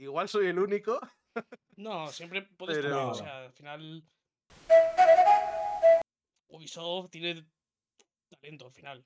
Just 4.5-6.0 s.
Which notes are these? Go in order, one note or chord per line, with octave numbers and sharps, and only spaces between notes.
E5
F#5
E5
F#5
G#5
E5